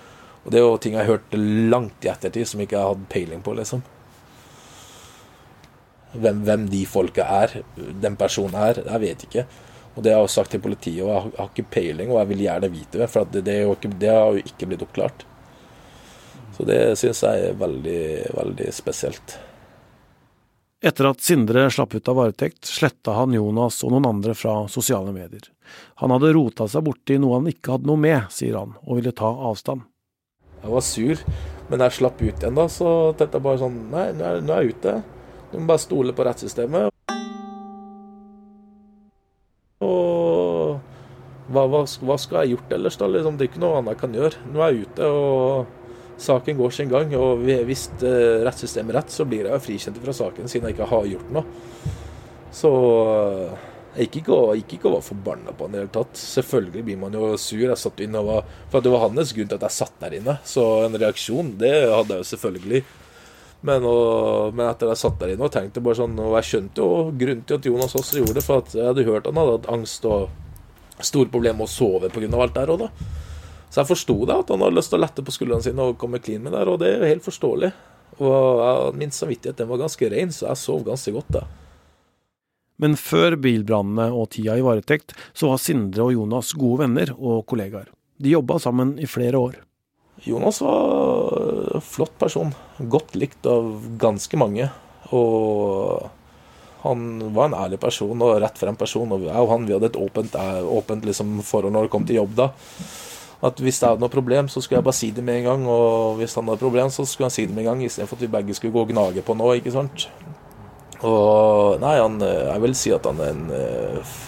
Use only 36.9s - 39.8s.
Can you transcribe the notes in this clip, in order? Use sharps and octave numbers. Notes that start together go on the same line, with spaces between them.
G#3 A#3 G4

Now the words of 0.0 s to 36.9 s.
og det er jo ting jeg har hørt langt i ettertid som ikke jeg har hatt peiling på, liksom. Hvem, hvem, de folka er, den personen er, jeg vet ikke. Og det har jeg sagt til politiet, og jeg har, ikke peiling, og jeg vil gjerne vite det. For det, det, ikke, det, har jo ikke blitt oppklart. Så det syns jeg er veldig, veldig spesielt. Etter at Sindre slapp ut av varetekt, sletta han Jonas og noen andre fra sosiale medier. Han hadde rota seg borti noe han ikke hadde noe med, sier han, og ville ta avstand. Jeg var sur, men jeg slapp ut igjen da, så tenkte jeg bare sånn Nei, nå er, jeg ute. Du må bare stole på rettssystemet.